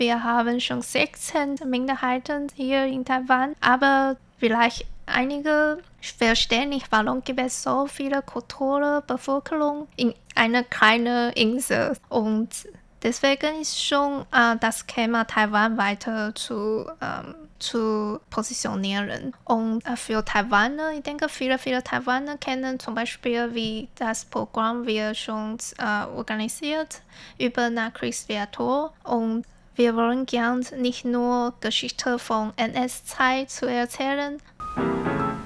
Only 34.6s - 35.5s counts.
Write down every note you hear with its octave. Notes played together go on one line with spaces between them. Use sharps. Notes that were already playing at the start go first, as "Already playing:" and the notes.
Already playing: D#6
F2 C3 E3 G3 A#3
F2 C#3 E3 A3
E6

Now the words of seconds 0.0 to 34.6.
Wir haben schon 16 Minderheiten hier in Taiwan, aber vielleicht einige verstehen nicht, warum gibt es so viele Kulturen, Bevölkerung in einer kleinen Insel. Und deswegen ist schon äh, das Thema Taiwan weiter zu ähm, zu positionieren. Und äh, für Taiwaner, ich denke, viele, viele Taiwaner kennen zum Beispiel, wie das Programm wir schon äh, organisiert über Nachkriegsreaktor. Und wir wollen gern nicht nur Geschichte von NS-Zeit zu erzählen